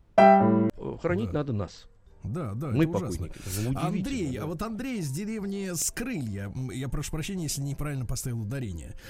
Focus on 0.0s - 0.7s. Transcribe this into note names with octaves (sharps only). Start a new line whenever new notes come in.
G3 E5 G5
A2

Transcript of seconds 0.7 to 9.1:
Э, Хоронить Да. надо нас. Да, да, Мы это покойники. Андрей, да. а вот Андрей из деревни Скрылья, я прошу прощения, если неправильно поставил ударение,